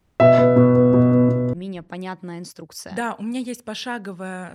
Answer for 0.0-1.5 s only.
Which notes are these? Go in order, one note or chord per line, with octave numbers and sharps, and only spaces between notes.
B2 E5
B3
B2
B3
B2
B3
B2